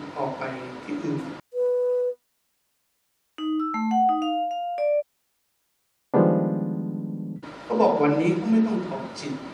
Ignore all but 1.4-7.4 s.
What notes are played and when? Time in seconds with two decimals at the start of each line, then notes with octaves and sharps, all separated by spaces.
1.54 B4
3.38 D#4
3.60 E6
3.74 A3
3.91 F#5
4.09 D#4
4.22 F5
4.51 F5
4.78 D5
6.14 D#3 F3 G3 G#3 B3 D4